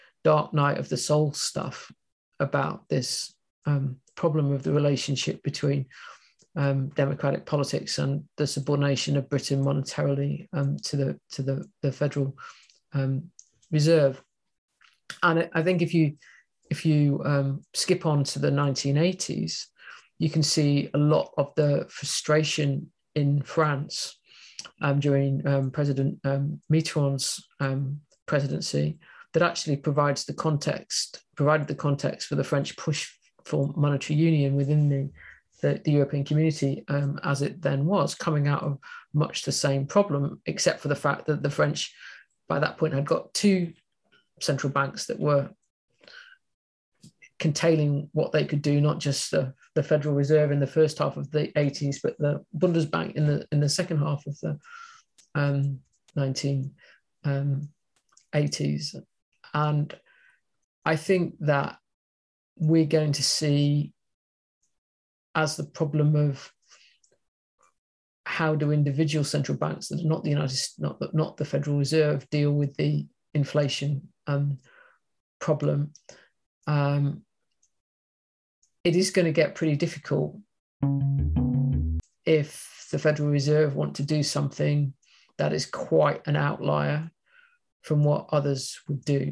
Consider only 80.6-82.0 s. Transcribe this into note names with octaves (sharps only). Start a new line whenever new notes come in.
C#3 C#4
C#3
D#2
C#3 B3
C#3
D#2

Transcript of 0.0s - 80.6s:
dark night of the soul stuff about this um, problem of the relationship between um, democratic politics and the subordination of Britain monetarily um, to the to the, the Federal Reserve. And I think if you if you um, skip on to the 1980s, you can see a lot of the frustration in France um, during um, President Mitterrand's presidency that actually provides the context, provided the context for the French push for monetary union within the the, the European community um, as it then was, coming out of much the same problem, except for the fact that the French, by that point, had got two central banks that were containing what they could do, not just the, the Federal Reserve in the first half of the 80s, but the Bundesbank in the in the second half of the um, 1980s. Um, and I think that we're going to see as the problem of how do individual central banks that are not the United not not the Federal Reserve deal with the inflation um, problem. Um, it is going to get pretty difficult